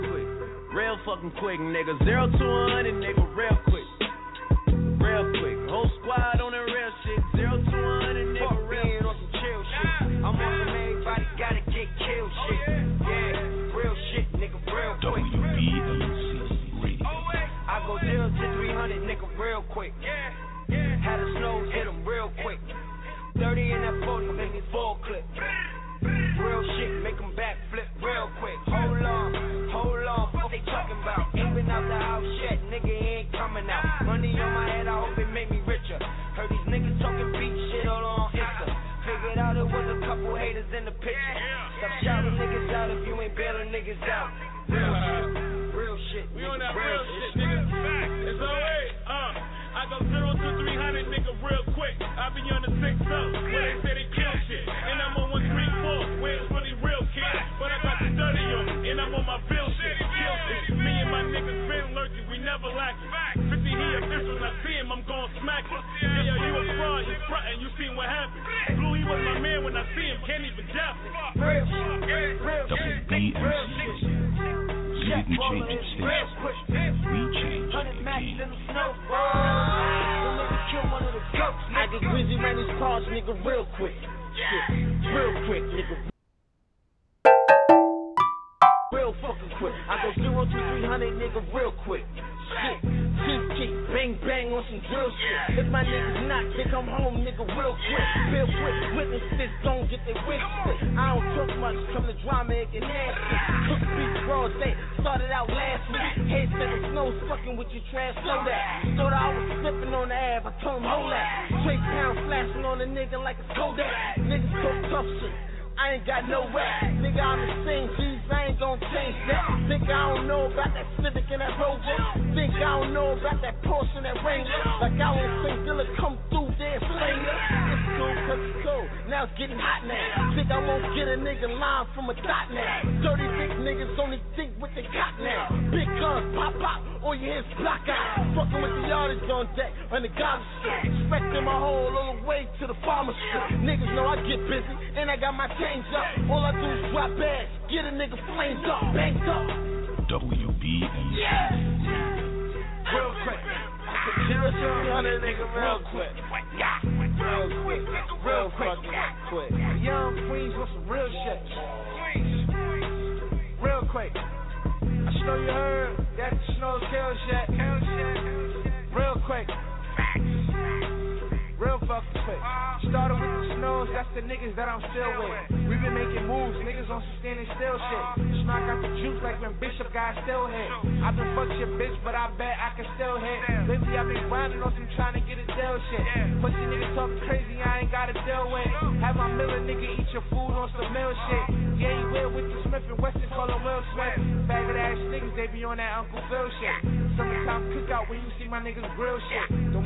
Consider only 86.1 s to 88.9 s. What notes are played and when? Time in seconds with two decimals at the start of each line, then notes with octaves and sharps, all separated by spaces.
87.25 A#4 C5 E5 G5 A5
87.48 C#5 D#5 G#5 A5 G6
87.69 E4 D5 E5 G5 A5
88.17 B5 D6
88.62 F#5 G5 B5 C6 D6 E6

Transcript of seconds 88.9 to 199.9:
real fucking quick. I go zero to three hundred, nigga, real quick. Shit, bang, bang on some drill shit. If my niggas knock, they come home, nigga, real quick. Real quick, witness this, don't get their wigs split. I don't talk much, come to drama and get nasty. Took beat broad day, started out last week. Head said the snow's fucking with your trash, slow that. Thought I was slipping on the Ave, I told him hold that. Straight pound flashing on a nigga like a Kodak. Niggas talk tough shit. I ain't got no way. Nigga, I'm the same G's, I ain't gon' change that. Think I don't know about that Civic and that Rover. Think I don't know about that Porsche and that Wrangler. Like I don't think Dilla come through there slanger. It's cool cause it's cold, now it's getting hot now. Think I won't get a nigga line from a dot now. Dirty big niggas only think what they got now. Big guns pop pop, all you hear block out. Fucking with the yardage on deck, on the garbage strip. Expecting my whole all the way to the strip. Niggas know I get busy, and I got my change up. All I do is drop bags, get a nigga flamed up, banked up. WBMC. Real quick. Zero to a hundred, nigga, real quick. Real quick, real fucking quick. Young Queens with some real shit. Real quick. I know you heard that Snow kill shit. Real quick. Real fucking quick. Started with the snows, that's the niggas that I'm still with. We been making moves, niggas on some standing still shit. Smack out the juice like when Bishop got still hit. I been fuck your bitch, but I bet I can still hit. Lately I been grinding on some trying to get a deal shit. Pussy niggas talking crazy, I ain't got to deal with. Have my Miller nigga eat your food on some mill shit. Yeah, you will with the Smith and Wesson, call him Will Smith. Faggot ass niggas, they be on that Uncle Phil shit. Summertime cookout when you see my niggas grill shit. Don't